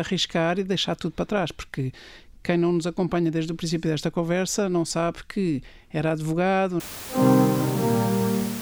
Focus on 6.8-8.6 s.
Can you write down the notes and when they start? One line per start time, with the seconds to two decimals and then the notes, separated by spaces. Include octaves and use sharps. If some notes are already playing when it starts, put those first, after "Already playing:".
7.13 C3 D#3 G3 C4
7.75 A#2 G3 A#3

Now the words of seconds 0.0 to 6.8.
arriscar e deixar tudo para trás, porque quem não nos acompanha desde o princípio desta conversa não sabe que era advogado, um